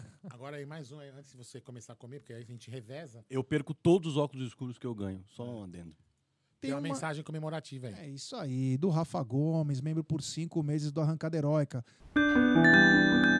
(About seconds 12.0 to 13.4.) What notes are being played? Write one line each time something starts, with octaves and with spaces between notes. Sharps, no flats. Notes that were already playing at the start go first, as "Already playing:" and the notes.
D4 G6
B3
E3
A6
G3 G6
D4
B3
G6